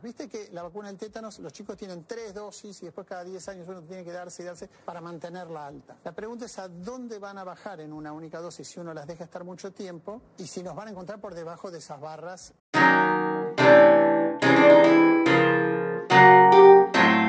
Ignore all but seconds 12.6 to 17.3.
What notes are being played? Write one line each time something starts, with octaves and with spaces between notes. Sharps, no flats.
D#3 F#3 A#3 C#4 D#4
C3 E3 A3 C#4 D4
C3 E3 G#3 C4 C#4
D4
D#4
E4
C#3 F3 A#3
C#3 F#3 A#3 F#4
G4
A2 F#3 A3 C4 F4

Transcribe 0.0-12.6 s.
Viste que la vacuna del tétanos, los chicos tienen tres dosis y después cada 10 años uno tiene que darse y darse para mantenerla alta. La pregunta es a dónde van a bajar en una única dosis si uno las deja estar mucho tiempo y si nos van a encontrar por debajo de esas barras